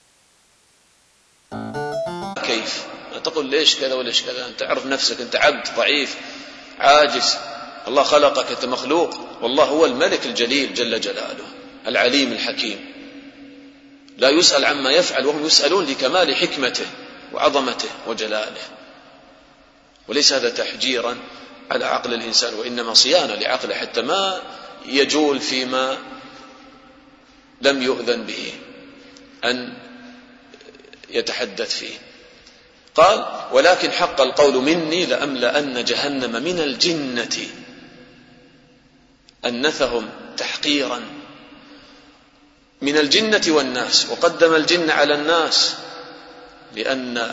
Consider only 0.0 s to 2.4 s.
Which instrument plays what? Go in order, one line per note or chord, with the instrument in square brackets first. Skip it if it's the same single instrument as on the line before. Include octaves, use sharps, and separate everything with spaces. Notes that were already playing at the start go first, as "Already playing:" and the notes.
[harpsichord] A1
D3
E5
F3
G3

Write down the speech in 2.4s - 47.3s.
كيف. تقول ليش كذا وليش كذا؟ أنت تعرف نفسك أنت عبد ضعيف عاجز. الله خلقك أنت مخلوق. والله هو الملك الجليل جل جلاله العليم الحكيم. لا يسأل عما يفعل وهم يسألون لكمال حكمته وعظمته وجلاله. وليس هذا تحجيرا على عقل الإنسان وإنما صيانة لعقله حتى ما يجول فيما لم يؤذن به أن يتحدث فيه. قال ولكن حق القول مني لأملأن جهنم من الجنة. أنثهم تحقيرا. من الجنة والناس وقدم الجن على الناس لأن